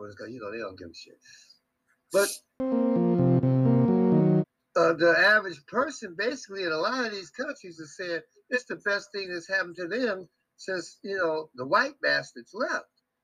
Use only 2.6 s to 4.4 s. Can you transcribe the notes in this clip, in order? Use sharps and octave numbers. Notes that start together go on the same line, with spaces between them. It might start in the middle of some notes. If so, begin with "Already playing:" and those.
Already playing: C4
A#3
F3
C3
C3
A#3
F#3
D#3